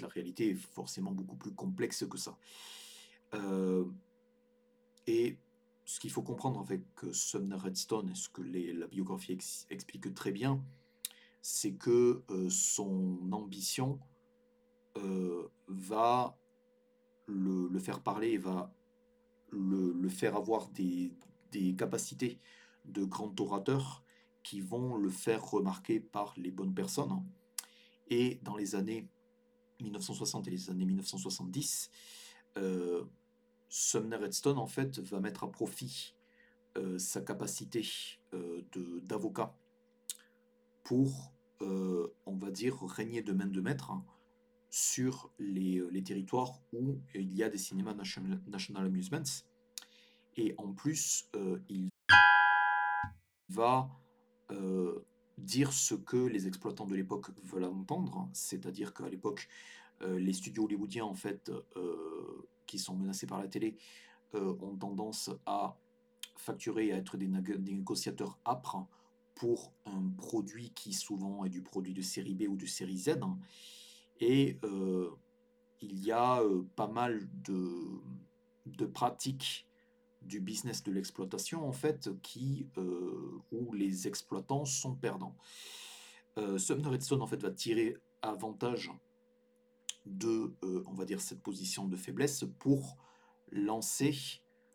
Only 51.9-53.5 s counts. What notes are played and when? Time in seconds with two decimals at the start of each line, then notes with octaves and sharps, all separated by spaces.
52.09 G#5 B5 F6 G6 G#6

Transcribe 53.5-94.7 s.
va dire ce que les exploitants de l'époque veulent entendre, c'est-à-dire qu'à l'époque, euh, les studios hollywoodiens, en fait, euh, qui sont menacés par la télé, euh, ont tendance à facturer à être des, négociateurs âpres pour un produit qui souvent est du produit de série B ou de série Z. Et il y a pas mal de, pratiques du business de l'exploitation en fait qui euh, où les exploitants sont perdants. Euh, Sumner Redstone en fait va tirer avantage de euh, on va dire cette position de faiblesse pour lancer